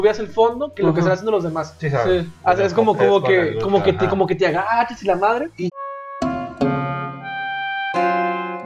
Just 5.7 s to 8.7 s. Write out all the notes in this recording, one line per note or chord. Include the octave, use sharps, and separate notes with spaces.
C#5
E4 F4
C#3 F3
G5
F#3 C#4 F4 C5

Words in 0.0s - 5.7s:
veas el fondo, que lo que están haciendo los demás. Sí, sabes. Sí. O sea, es como, como que, como que te, como que te agaches y la madre.